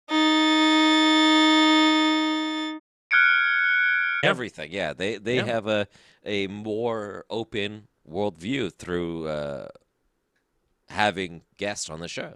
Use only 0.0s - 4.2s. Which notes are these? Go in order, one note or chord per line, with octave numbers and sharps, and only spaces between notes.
D#4 A6
F6 F#6 G#6 C#7 D7